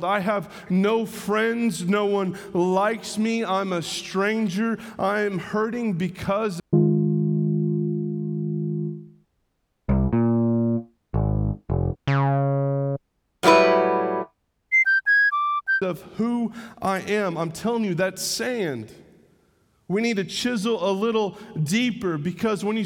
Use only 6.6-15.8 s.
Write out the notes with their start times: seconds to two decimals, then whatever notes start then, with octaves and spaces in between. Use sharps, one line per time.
6.73 D#3 G#3 F4
9.89 C2
10.13 A#2
11.14 G#1
11.70 F1
12.07 C#3
13.43 A2 F#3 G3 E4 B4
14.72 C7
14.86 G6
15.06 G#6
15.32 D6
15.68 G6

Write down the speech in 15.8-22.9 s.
of who I am. I'm telling you, that's sand. We need to chisel a little deeper because when you